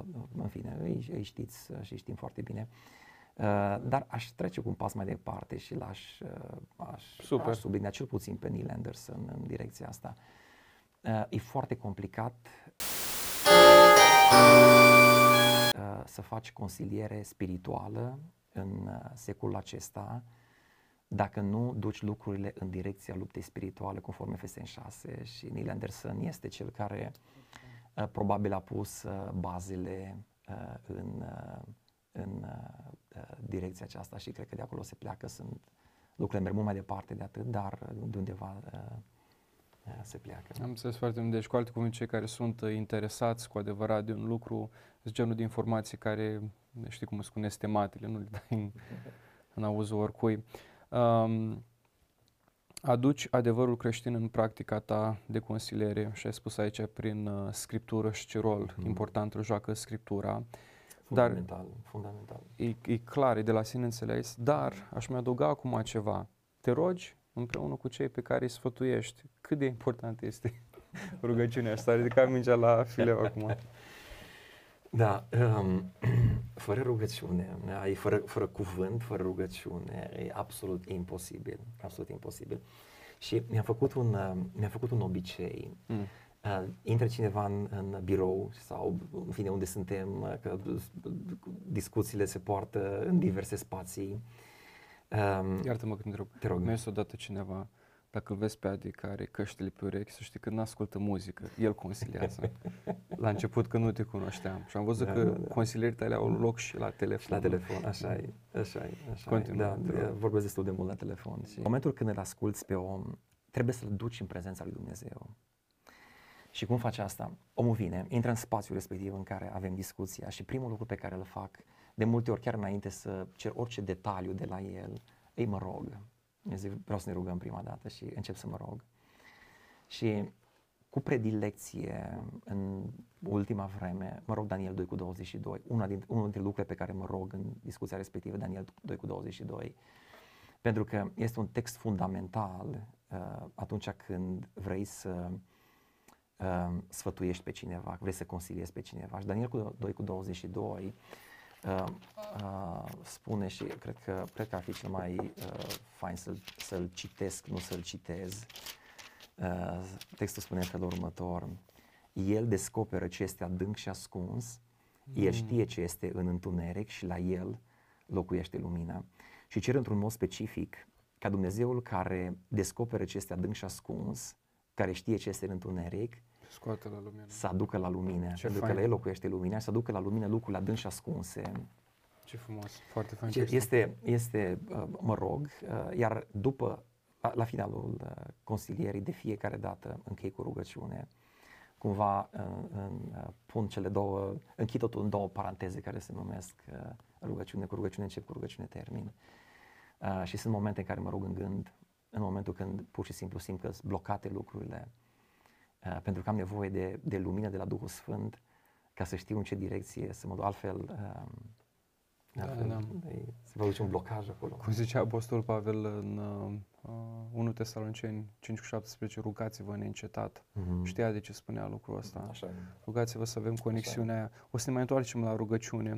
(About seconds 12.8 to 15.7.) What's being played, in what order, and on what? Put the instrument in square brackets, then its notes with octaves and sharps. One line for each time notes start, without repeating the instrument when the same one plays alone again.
[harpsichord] F3 D4 [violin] G#4
[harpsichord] D#5 [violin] G5 A#5
[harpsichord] B2 D3 G4 [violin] D6
[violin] D6
G#5